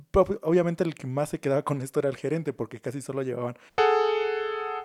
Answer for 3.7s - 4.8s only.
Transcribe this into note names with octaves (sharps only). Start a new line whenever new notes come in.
G#4 A4 F#5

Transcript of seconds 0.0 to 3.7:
obviamente el que más se quedaba con esto era el gerente, porque casi solo llevaban